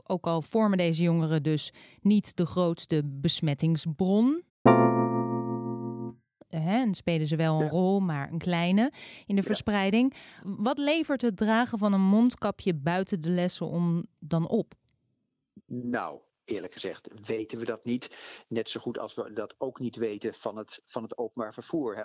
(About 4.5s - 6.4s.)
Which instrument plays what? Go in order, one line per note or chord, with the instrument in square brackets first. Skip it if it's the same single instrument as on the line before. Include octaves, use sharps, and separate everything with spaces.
[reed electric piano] B2 A3 C4 F4 A#5 D6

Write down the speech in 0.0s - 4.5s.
Ook al vormen deze jongeren dus niet de grootste besmettingsbron.